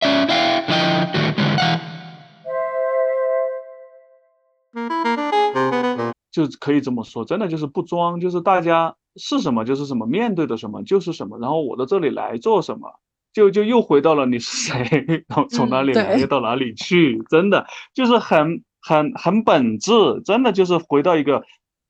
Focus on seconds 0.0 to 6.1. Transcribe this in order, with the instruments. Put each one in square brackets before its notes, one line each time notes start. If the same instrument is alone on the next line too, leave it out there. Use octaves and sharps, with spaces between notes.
[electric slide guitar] C#4 D5 E5
E4 E5 F5 G5
D3 F3 E4 D#5 G5
A2 D3 D#3 G3 A3 F#4
D3 E3 G3 G#3
E3 F5 F#5
[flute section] C5 E5
[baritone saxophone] A#3
E4
A#3
D4
G#4
C3
B3
B3
A#2